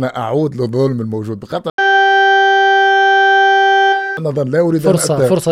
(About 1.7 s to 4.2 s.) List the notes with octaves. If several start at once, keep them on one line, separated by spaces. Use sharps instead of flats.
G4 G5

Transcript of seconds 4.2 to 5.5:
النظر لا أريد أن فرصة أتهم. فرصة